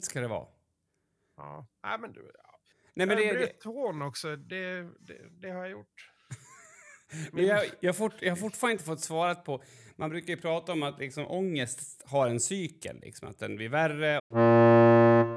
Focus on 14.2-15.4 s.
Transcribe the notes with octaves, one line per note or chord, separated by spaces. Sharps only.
A#2